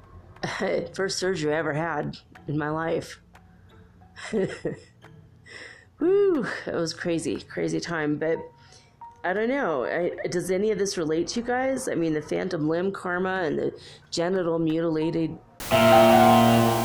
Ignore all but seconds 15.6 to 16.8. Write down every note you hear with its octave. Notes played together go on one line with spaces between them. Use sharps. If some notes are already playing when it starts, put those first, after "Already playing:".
A#2 E5
G5
F#5